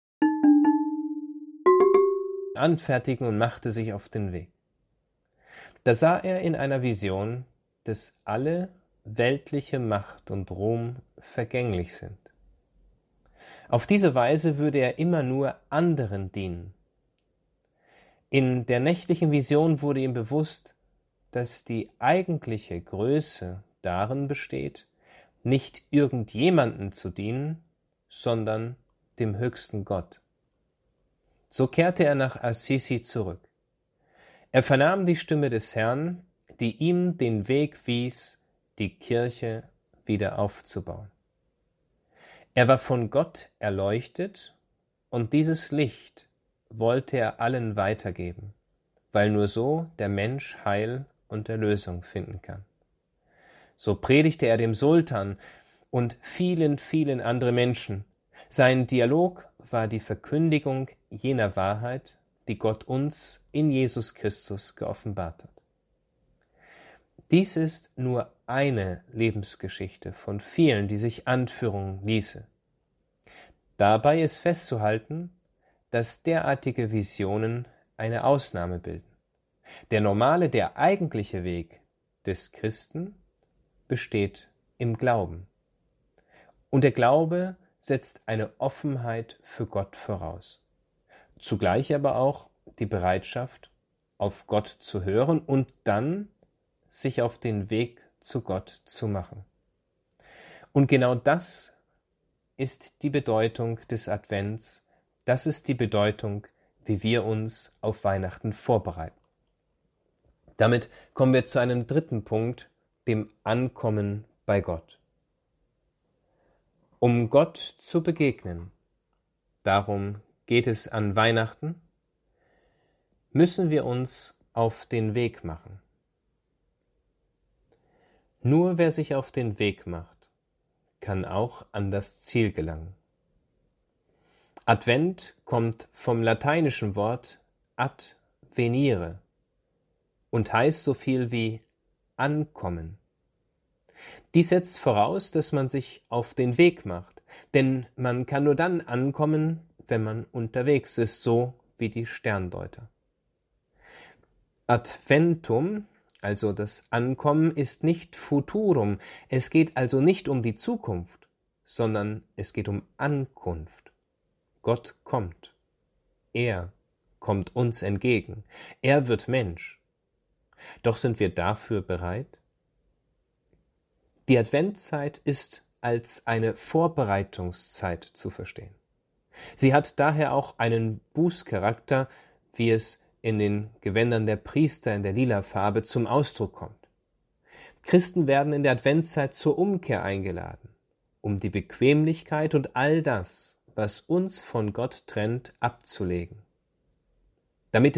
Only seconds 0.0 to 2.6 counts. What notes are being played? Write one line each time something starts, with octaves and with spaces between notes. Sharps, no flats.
D#4
D4
D#4
F#4
G4
G4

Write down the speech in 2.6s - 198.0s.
anfertigen und machte sich auf den Weg. Da sah er in einer Vision dass alle weltliche Macht und Ruhm vergänglich sind. Auf diese Weise würde er immer nur anderen dienen. In der nächtlichen Vision wurde ihm bewusst, dass die eigentliche Größe darin besteht, nicht irgendjemanden zu dienen, sondern dem höchsten Gott. So kehrte er nach Assisi zurück. Er vernahm die Stimme des Herrn, die ihm den Weg wies, die Kirche wieder aufzubauen. Er war von Gott erleuchtet und dieses Licht wollte er allen weitergeben, weil nur so der Mensch Heil und Erlösung finden kann. So predigte er dem Sultan und vielen, vielen anderen Menschen. Sein Dialog war die Verkündigung jener Wahrheit, die Gott uns in Jesus Christus geoffenbart hat. Dies ist nur eine Lebensgeschichte von vielen, die sich anführen ließe. Dabei ist festzuhalten, dass derartige Visionen eine Ausnahme bilden. Der normale, der eigentliche Weg des Christen besteht im Glauben. Und der Glaube setzt eine Offenheit für Gott voraus. Zugleich aber auch die Bereitschaft, auf Gott zu hören und dann sich auf den Weg zu Gott zu machen. Und genau das ist die Bedeutung des Advents, das ist die Bedeutung, wie wir uns auf Weihnachten vorbereiten. Damit kommen wir zu einem dritten Punkt, dem Ankommen bei Gott. Um Gott zu begegnen, darum geht es an Weihnachten, müssen wir uns auf den Weg machen. Nur wer sich auf den Weg macht, kann auch an das Ziel gelangen. Advent kommt vom lateinischen Wort ad venire und heißt so viel wie ankommen. Dies setzt voraus, dass man sich auf den Weg macht, denn man kann nur dann ankommen, wenn man unterwegs ist, so wie die Sterndeuter. Adventum also das Ankommen ist nicht Futurum, es geht also nicht um die Zukunft, sondern es geht um Ankunft. Gott kommt. Er kommt uns entgegen. Er wird Mensch. Doch sind wir dafür bereit? Die Adventzeit ist als eine Vorbereitungszeit zu verstehen. Sie hat daher auch einen Bußcharakter, wie es in den Gewändern der Priester in der lila Farbe zum Ausdruck kommt. Christen werden in der Adventszeit zur Umkehr eingeladen, um die Bequemlichkeit und all das, was uns von Gott trennt, abzulegen, damit